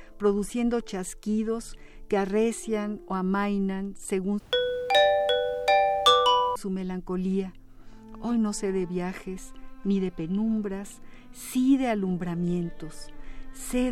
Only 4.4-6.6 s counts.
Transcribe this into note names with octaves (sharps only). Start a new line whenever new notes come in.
B4
D5 G5
B4
D5 G5
B4 D6
B5